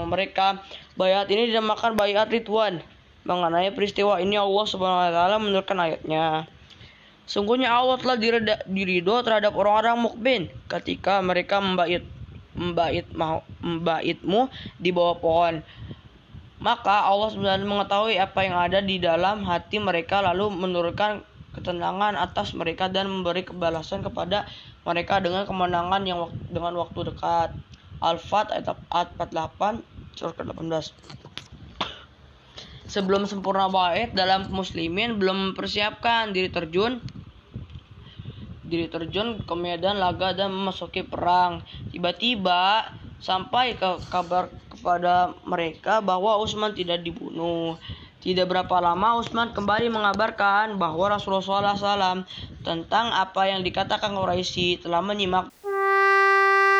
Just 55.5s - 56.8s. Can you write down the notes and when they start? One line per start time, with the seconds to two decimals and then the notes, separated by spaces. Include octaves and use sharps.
55.66 G4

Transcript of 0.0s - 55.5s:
mereka. Bayat ini dinamakan bayat Ridwan. Mengenai peristiwa ini Allah Subhanahu wa taala menurunkan ayatnya. Sungguhnya Allah telah diridho terhadap orang-orang mukmin ketika mereka membait membait membaitmu di bawah pohon. Maka Allah sebenarnya mengetahui apa yang ada di dalam hati mereka lalu menurunkan ketenangan atas mereka dan memberi kebalasan kepada mereka dengan kemenangan yang dengan waktu dekat. Al-Fat ayat 48 surat ke-18 sebelum sempurna bait dalam muslimin belum mempersiapkan diri terjun diri terjun ke medan laga dan memasuki perang. Tiba-tiba sampai ke kabar kepada mereka bahwa Utsman tidak dibunuh. Tidak berapa lama Utsman kembali mengabarkan bahwa Rasulullah SAW tentang apa yang dikatakan Quraisy telah menyimak